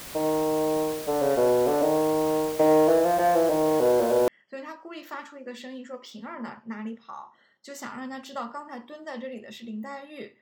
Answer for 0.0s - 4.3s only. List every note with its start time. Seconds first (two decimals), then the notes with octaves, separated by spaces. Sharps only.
0.15 D#3
1.07 D3
1.22 C#3
1.37 B2
1.67 D3
1.82 D#3
2.59 D#3
2.89 E3
3.04 F3
3.19 F3
3.35 E3
3.50 D#3
3.80 B2
4.00 A#2
4.11 B2